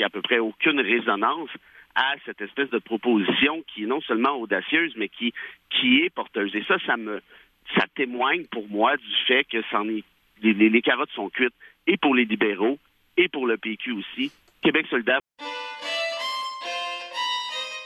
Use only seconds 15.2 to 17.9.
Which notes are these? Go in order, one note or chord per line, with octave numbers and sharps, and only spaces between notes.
D4 B4
D5 E5
C6
F4 C5
A#5 B5
C5 D#5